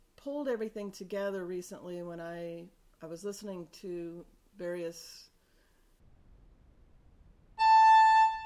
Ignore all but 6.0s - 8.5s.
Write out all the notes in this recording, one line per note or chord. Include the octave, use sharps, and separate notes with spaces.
A5